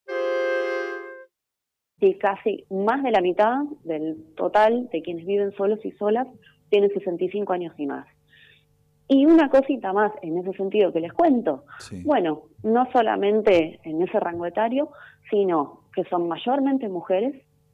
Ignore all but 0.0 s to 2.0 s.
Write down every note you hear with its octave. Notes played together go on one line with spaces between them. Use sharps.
F4 G4 G#4 C5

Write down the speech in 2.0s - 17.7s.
Y casi más de la mitad del total de quienes viven solos y solas tienen 65 años y más. Y una cosita más en ese sentido que les cuento. Sí. Bueno, no solamente en ese rango etario, sino que son mayormente mujeres